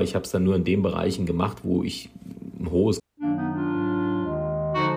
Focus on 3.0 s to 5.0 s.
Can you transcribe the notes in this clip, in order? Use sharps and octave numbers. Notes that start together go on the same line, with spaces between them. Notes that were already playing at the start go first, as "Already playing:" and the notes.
F#2 D#3 F#3 A#3 D4
B3 D#4
D4 F4
G#2 F#3
D#2 D#3 G#3
D3 F3 G#3 D#4 F#4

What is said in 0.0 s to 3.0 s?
Ich habe es dann nur in den Bereichen gemacht, wo ich ein hohes